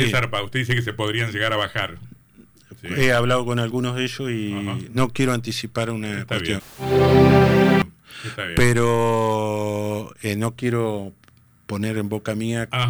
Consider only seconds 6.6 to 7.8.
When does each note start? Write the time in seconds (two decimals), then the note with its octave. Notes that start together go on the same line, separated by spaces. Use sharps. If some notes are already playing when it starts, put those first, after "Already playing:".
6.76 E2 C3 G3 G4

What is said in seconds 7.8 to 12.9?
bien, está bien. Pero eh, no quiero poner en boca mía Ajá.